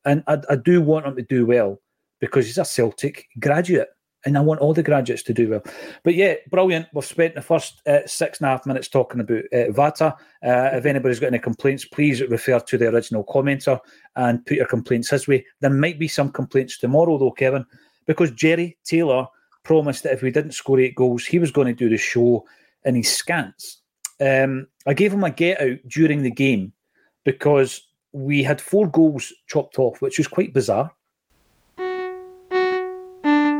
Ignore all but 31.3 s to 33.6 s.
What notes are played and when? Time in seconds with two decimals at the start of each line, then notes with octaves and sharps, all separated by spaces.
31.79 F#4
32.52 F#4
33.24 D4